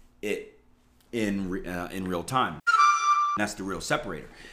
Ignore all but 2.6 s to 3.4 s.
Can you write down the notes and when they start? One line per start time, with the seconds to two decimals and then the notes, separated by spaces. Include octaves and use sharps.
2.67 F6
2.72 E6
2.78 D6